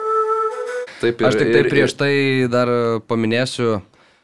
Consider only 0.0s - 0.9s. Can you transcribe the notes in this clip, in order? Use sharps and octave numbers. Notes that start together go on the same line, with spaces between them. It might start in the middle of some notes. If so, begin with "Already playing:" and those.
Already playing: A4
B4
B4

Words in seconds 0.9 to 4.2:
Taip, ir- Aš tik tai prieš tai dar paminėsiu